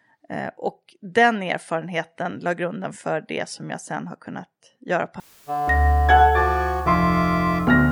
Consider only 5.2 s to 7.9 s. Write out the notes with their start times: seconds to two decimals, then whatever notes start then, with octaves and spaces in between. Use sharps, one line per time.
5.48 D3
5.68 D2 A#6
6.09 A4 F#5 G#6
6.35 F3 F#4 D6 A6
6.86 F1 F4 E5 C6 D6
7.67 D2 B3 F6 A#6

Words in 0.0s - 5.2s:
Eh, och den erfarenheten la grunden för det som jag sen har kunnat göra på